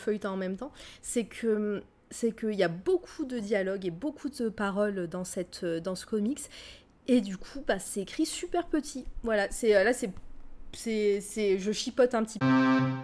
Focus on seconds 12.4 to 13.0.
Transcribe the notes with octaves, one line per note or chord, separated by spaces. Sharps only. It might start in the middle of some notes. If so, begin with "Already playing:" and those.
C3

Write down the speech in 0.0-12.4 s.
feuilleter en même temps. C'est que c'est qu'il y a beaucoup de dialogues et beaucoup de paroles dans, cette, dans ce comics. Et du coup, bah, c'est écrit super petit. Voilà, c'est là, c'est, c'est, je chipote un petit